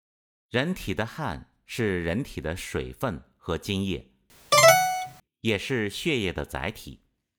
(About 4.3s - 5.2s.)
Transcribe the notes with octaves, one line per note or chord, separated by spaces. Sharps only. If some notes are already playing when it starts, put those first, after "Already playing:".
D5
C6
E5
F#5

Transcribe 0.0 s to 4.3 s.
人体的汗是人体的水分和津液。